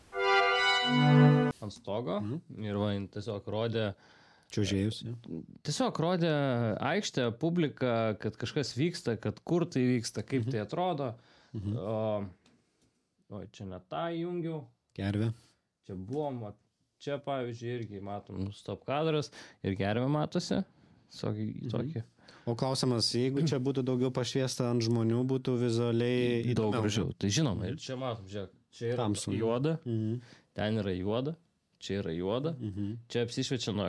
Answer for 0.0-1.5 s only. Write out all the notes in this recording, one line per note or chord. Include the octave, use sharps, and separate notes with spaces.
G4 B4 F5
F#5 B5
D3 B3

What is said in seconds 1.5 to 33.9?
ant stogo mhm. ir va, tiesiog rodė, Čiužėjus. Ja. tiesiog rodė aikštę, publiką, kad kažkas vyksta, kad kur tai vyksta, kaip mhm. tai atrodo. Mhm. O, o čia ne tą įjungiau, Gervė. čia buvom, čia pavyzdžiui irgi matom nu, stop kadras ir gervė matosi. Tokį, mhm. tokį. O klausimas, jeigu čia būtų daugiau pašviesta ant žmonių, būtų vizualiai Daug įdomiau. gražiau. Tai žinoma, ir čia matom, žiūrėk, čia yra Tamsu. juoda, Mhm. ten yra juoda, čia yra juoda, Mhm. čia apsišviečia nuo